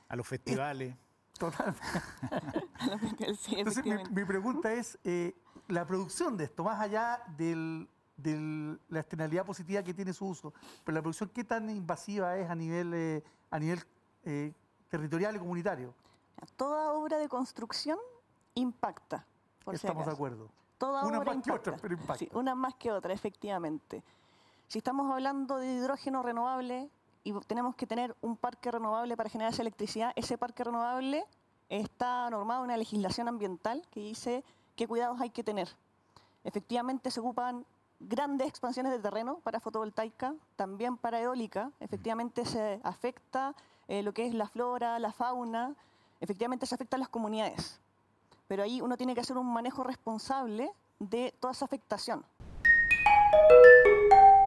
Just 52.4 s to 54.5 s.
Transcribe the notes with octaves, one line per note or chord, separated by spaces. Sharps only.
A#6
D#7
G#5
D#5
B4
A6
G#4
G5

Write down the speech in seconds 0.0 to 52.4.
A los festivales. Totalmente. Entonces, mi, pregunta es, eh, la producción de esto, más allá de la externalidad positiva que tiene su uso, pero la producción, ¿qué tan invasiva es a nivel, a nivel territorial y comunitario? Toda obra de construcción impacta. Estamos de acuerdo. Toda una más que otra, pero impacta. Sí, una más que otra, efectivamente. Si estamos hablando de hidrógeno renovable y tenemos que tener un parque renovable para generar esa electricidad, ese parque renovable está normado en una legislación ambiental que dice qué cuidados hay que tener. Efectivamente se ocupan grandes expansiones de terreno para fotovoltaica, también para eólica. Efectivamente se afecta eh, lo que es la flora, la fauna. Efectivamente se afecta a las comunidades pero ahí uno tiene que hacer un manejo responsable de toda esa afectación.